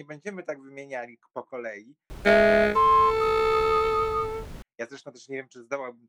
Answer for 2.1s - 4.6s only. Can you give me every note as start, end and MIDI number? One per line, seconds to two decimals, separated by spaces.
2.26 2.70 56
2.26 2.64 76
2.75 4.40 69
2.75 3.09 84
3.20 4.21 87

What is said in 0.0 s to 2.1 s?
będziemy tak wymieniali po kolei.